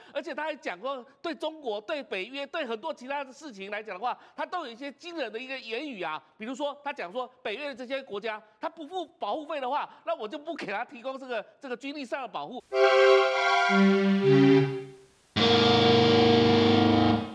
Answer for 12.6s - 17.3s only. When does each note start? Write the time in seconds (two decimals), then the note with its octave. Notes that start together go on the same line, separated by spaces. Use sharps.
12.70 G4 C5 E5 G5 C#6 F6
13.30 F5 G5 B5 C#6 F6
13.68 G3
14.19 C#3 G4
15.37 G#2 A#3